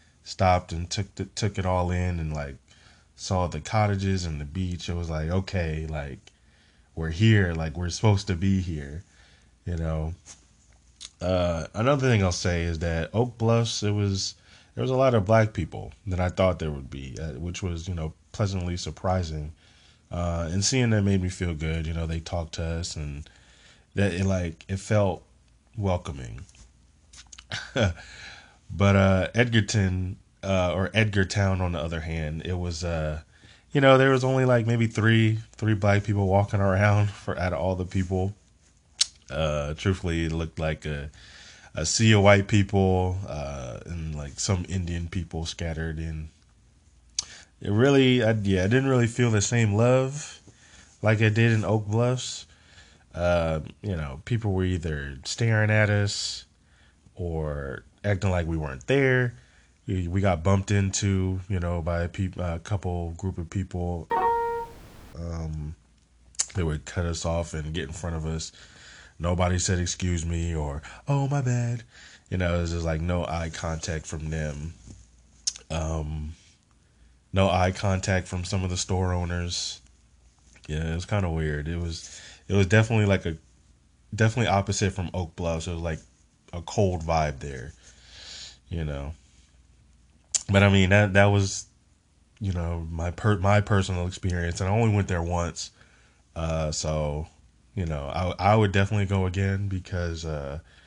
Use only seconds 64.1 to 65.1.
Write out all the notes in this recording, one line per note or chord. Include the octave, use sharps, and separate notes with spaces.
A#4
F#4
A#4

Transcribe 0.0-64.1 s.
stopped and took the, took it all in and like saw the cottages and the beach. It was like okay, like we're here, like we're supposed to be here, you know. Uh, another thing I'll say is that Oak Bluffs, it was there was a lot of black people that I thought there would be, uh, which was you know pleasantly surprising. Uh, and seeing that made me feel good. You know, they talked to us and that it like it felt welcoming. but uh, Edgerton uh, or Edgartown, on the other hand, it was uh, you know there was only like maybe three three black people walking around for out of all the people. Uh, truthfully, it looked like a a sea of white people uh, and like some Indian people scattered in. It really, I, yeah, I didn't really feel the same love like I did in Oak Bluffs. Uh, you know, people were either staring at us or acting like we weren't there. We, we got bumped into, you know, by a, pe- a couple group of people.